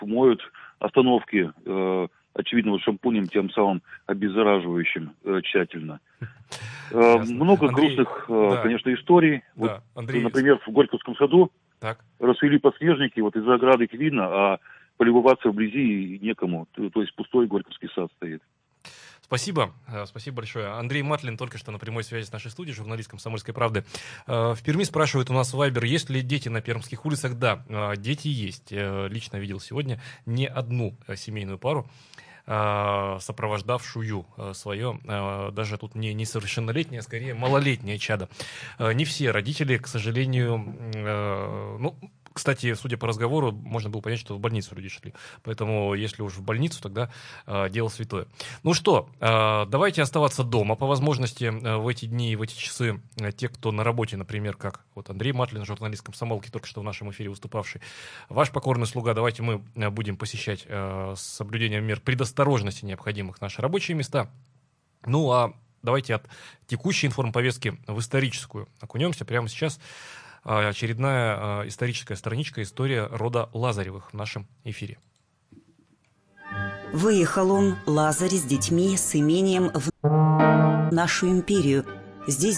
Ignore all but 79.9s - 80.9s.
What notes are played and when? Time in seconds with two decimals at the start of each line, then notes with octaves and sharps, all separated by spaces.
80.04 D3
80.08 D#3
80.39 A3 D#4 A#4 D#5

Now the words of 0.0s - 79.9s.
моют остановки, э, очевидно, вот шампунем, тем самым обеззараживающим э, тщательно. Э, много Андрей, грустных, э, да. конечно, историй. Да. Вот, Андрей... Например, в Горьковском саду так. Расцвели подснежники, вот из-за ограды их видно, а полюбоваться вблизи некому. То, то есть пустой Горьковский сад стоит. Спасибо, э, спасибо большое. Андрей Матлин только что на прямой связи с нашей студией, журналист «Комсомольской правды». Э, в Перми спрашивают у нас Вайбер, есть ли дети на пермских улицах? Да, э, дети есть. Лично видел сегодня не одну семейную пару, сопровождавшую свое, даже тут не несовершеннолетнее, а скорее малолетнее чадо. Не все родители, к сожалению, ну, кстати, судя по разговору, можно было понять, что в больницу люди шли. Поэтому, если уж в больницу, тогда э, дело святое. Ну что, э, давайте оставаться дома по возможности э, в эти дни и в эти часы. Э, те, кто на работе, например, как вот Андрей Матлин, журналист комсомолки, только что в нашем эфире выступавший. Ваш покорный слуга, давайте мы будем посещать э, с соблюдением мер предосторожности необходимых наши рабочие места. Ну, а давайте от текущей информповестки в историческую окунемся. Прямо сейчас очередная а, историческая страничка история рода Лазаревых в нашем эфире. Выехал он, Лазарь, с детьми, с имением в